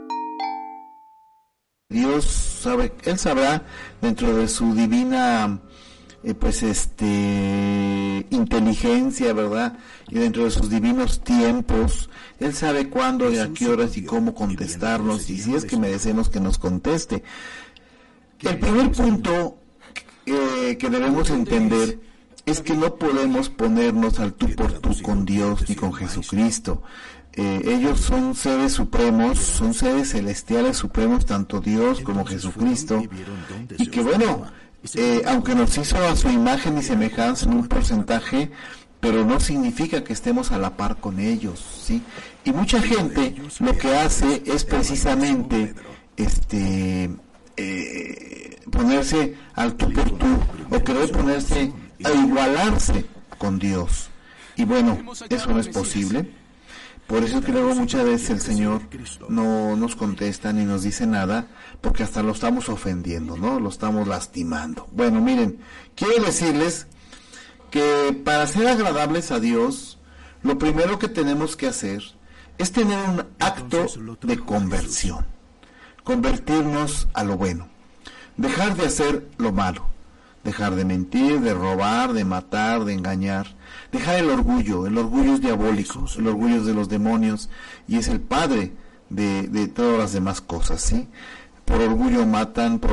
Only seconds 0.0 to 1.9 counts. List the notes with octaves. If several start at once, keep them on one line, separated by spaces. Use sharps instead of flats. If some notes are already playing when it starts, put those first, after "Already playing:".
Already playing: C4 D#4 A4
A#5
G5
A5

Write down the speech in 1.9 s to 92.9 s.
Dios sabe, Él sabrá dentro de su divina eh, pues este inteligencia, ¿verdad? Y dentro de sus divinos tiempos, él sabe cuándo y a qué horas y cómo contestarnos y si es que merecemos que nos conteste. El primer punto eh, que debemos entender es que no podemos ponernos al tú por tú con Dios ni con Jesucristo. Eh, ellos son seres supremos, son seres celestiales supremos, tanto Dios como Jesucristo, y que bueno, eh, aunque nos hizo a su imagen y semejanza en un porcentaje, pero no significa que estemos a la par con ellos, ¿sí? Y mucha gente lo que hace es precisamente, este, eh, ponerse al tú por tú, o querer ponerse a igualarse con Dios. Y bueno, eso no es posible. Por eso es que luego muchas veces el Señor no nos contesta ni nos dice nada, porque hasta lo estamos ofendiendo, ¿no? Lo estamos lastimando. Bueno, miren, quiero decirles que para ser agradables a Dios, lo primero que tenemos que hacer es tener un acto de conversión, convertirnos a lo bueno, dejar de hacer lo malo, dejar de mentir, de robar, de matar, de engañar, dejar el orgullo, el orgullo es diabólico, el orgullo es de los demonios y es el padre de, de todas las demás cosas, ¿sí? Por orgullo matan, por